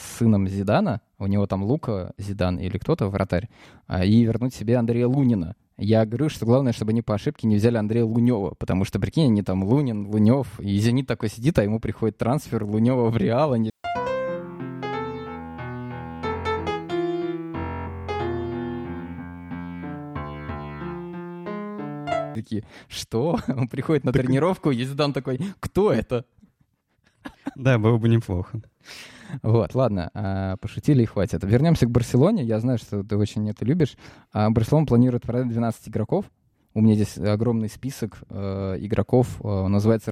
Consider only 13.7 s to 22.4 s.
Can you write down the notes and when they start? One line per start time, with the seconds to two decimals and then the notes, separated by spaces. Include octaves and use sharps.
13.84 F5
13.95 C2 B4
14.06 C5
14.27 F3
14.60 C3
14.83 G#4
14.93 E2 A4
15.26 E2
15.58 B2
15.90 E2
16.23 F1 A4
16.45 A4
16.57 E3
16.67 G#4
16.89 E3 F4
17.21 E3
17.54 F1
17.86 F1
18.09 G#4
18.19 B2 F4
18.52 E2
18.85 F2
19.18 F2
19.51 F2
19.83 D3
20.15 D2
20.49 D2
20.80 F3
21.13 F3
21.46 G#3
21.78 D3
22.07 F5
22.11 D3 E5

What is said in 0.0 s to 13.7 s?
сыном Зидана, у него там Лука Зидан или кто-то, вратарь, а, и вернуть себе Андрея Лунина. Я говорю, что главное, чтобы они по ошибке не взяли Андрея Лунева, потому что, прикинь, они там Лунин, Лунев, и Зенит такой сидит, а ему приходит трансфер Лунева в Реал, они